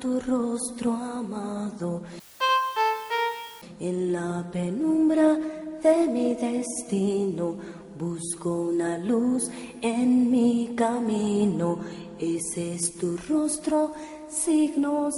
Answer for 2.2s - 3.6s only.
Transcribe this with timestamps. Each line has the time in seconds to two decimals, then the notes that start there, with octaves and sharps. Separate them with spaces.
2.41 C5
2.76 A4
3.10 A#4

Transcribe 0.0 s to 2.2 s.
tu rostro amado